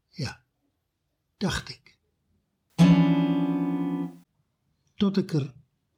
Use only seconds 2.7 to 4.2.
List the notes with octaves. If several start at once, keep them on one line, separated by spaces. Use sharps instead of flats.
E3 F3 B3 C#4 D4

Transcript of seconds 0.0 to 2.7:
Ja, dacht ik.